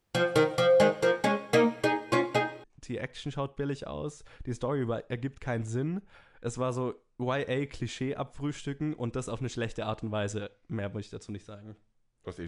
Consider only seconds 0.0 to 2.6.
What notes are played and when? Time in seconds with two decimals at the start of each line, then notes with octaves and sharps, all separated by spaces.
0.15 F3
0.36 D#3
0.58 F3
0.80 D#3 G#3
1.02 F3 A#3
1.24 G#3 C#4
1.53 A#3 D#4
1.84 D#4 G#4
2.12 C#4 F4
2.34 D#4 G#4